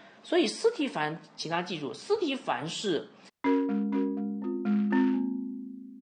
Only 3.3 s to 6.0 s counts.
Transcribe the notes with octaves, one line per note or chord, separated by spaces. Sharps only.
C#4 F#4 A#4
G#3
C#4 F#4 A#4
G#3
C4 F4
G#3
C4 F4
A#3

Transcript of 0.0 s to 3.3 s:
所以斯提凡，请大家记住，斯提凡是